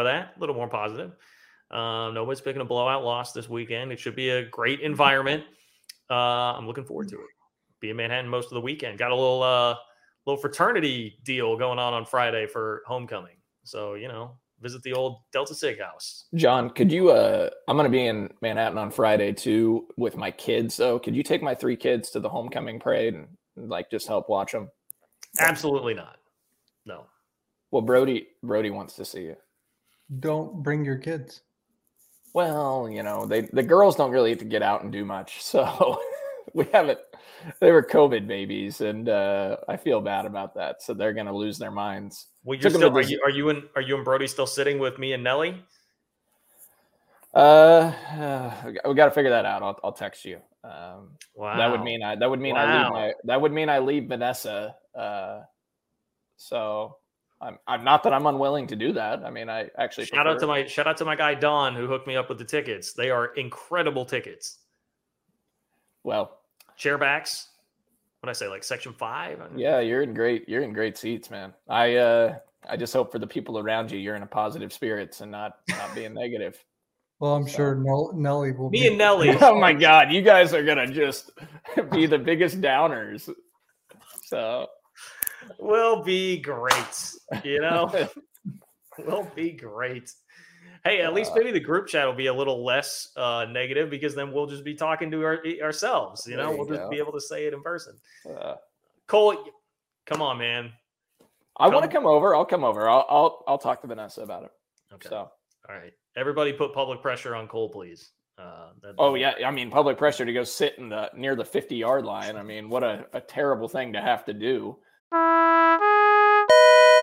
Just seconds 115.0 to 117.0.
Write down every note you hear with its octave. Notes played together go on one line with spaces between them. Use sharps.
E4
G#4
B4 D#5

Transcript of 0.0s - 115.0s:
that. A little more positive. Um, nobody's picking a blowout loss this weekend. It should be a great environment. Uh, I'm looking forward to it. Be in Manhattan most of the weekend. Got a little uh, little fraternity deal going on on Friday for homecoming. So you know, visit the old Delta Sig house. John, could you? Uh, I'm going to be in Manhattan on Friday too with my kids. So could you take my three kids to the homecoming parade and like just help watch them? Absolutely not. No. Well, Brody, Brody wants to see you. Don't bring your kids. Well, you know, they the girls don't really get to get out and do much, so we haven't. They were COVID babies, and uh, I feel bad about that. So they're going to lose their minds. Well, you're still, are you are you and are you and Brody still sitting with me and Nelly? Uh, uh we got to figure that out. I'll, I'll text you. Um, wow. That would mean I. That would mean wow. I leave my. That would mean I leave Vanessa. Uh, so I'm, I'm not that I'm unwilling to do that. I mean, I actually shout out to my shout out to my guy Don who hooked me up with the tickets. They are incredible tickets. Well, chairbacks. What I say, like section five? Yeah, you're in great. You're in great seats, man. I uh, I just hope for the people around you, you're in a positive spirits and not not being negative. Well, I'm so. sure Nelly will. Me be- and Nelly. oh my God, you guys are gonna just be the biggest downers. So will be great. You know, will be great. Hey, at least maybe the group chat will be a little less uh, negative because then we'll just be talking to our, ourselves. You know, you we'll go. just be able to say it in person. Uh, Cole, come on, man. I want to come over. I'll come over. I'll, I'll I'll talk to Vanessa about it. Okay. So, all right. Everybody, put public pressure on Cole, please. Uh, oh yeah, I mean public pressure to go sit in the near the fifty yard line. I mean, what a, a terrible thing to have to do